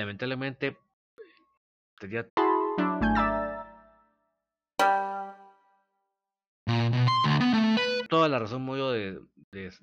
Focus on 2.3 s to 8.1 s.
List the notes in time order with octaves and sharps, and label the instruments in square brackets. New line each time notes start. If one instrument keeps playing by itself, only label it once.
[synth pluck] E4 F#4 G#4 A5 B5 C6
F#3 D4 E4
G#1 A3 G#5 G6
D5 E5 A#5 E6 A6
[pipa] G3
[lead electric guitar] A#2
B2
C6
D2
B3
A3
B4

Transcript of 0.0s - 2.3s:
lamentablemente tenía